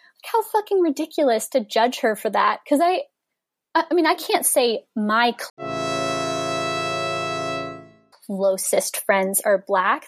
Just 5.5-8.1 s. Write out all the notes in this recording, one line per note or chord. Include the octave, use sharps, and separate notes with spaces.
A1 C#3 F4 C#5 E5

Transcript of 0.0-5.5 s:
like how fucking ridiculous to judge her for that. Because I I mean, I can't say my